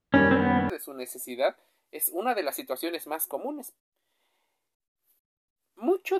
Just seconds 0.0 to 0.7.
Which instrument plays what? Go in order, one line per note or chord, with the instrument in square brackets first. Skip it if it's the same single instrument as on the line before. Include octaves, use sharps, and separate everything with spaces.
[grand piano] F#2 D#3 G3 A#3 [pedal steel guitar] C#4
[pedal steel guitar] C4
B3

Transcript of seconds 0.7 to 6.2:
de su necesidad es una de las situaciones más comunes. Mucho